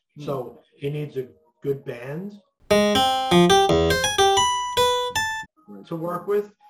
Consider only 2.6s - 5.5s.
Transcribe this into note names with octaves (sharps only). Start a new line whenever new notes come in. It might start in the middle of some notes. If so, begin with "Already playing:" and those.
G#3
C4
F3
G4
E2
C5
G#5
G4
B5
B4
A5